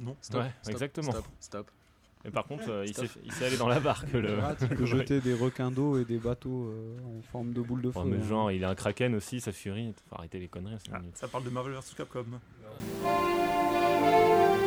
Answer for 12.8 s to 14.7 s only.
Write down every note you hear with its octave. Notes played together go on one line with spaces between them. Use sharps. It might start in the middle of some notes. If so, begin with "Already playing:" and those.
Already playing: A2 E3 G3
D4 F4
A2 E3 G3 D4 F4
F4 A4
G4